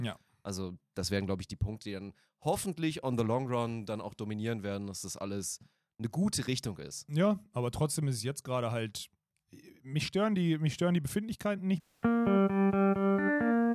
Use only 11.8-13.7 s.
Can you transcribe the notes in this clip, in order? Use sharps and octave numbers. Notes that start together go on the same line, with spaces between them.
A#3
G3
G3
G3
G3
D4
A#3